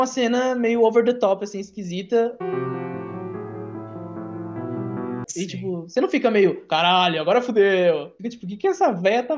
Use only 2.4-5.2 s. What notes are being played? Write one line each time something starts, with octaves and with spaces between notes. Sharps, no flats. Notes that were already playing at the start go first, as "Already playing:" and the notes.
Already playing: F3 F#4 G4
C3 G4
F3
A2
F#3
A2 G#4
F#3 G#4
A2 E4
F3
A2
F3
B2 E4
G3
B2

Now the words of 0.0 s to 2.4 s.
cena meio over the top, assim, esquisita.